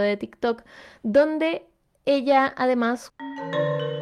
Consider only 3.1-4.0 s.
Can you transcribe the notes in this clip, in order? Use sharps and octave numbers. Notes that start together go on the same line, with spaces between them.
C#4
E3 A#4 C#5 A5
D3 C#4 E4 C5 D5 C6
A#4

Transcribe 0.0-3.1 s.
de TikTok, donde ella además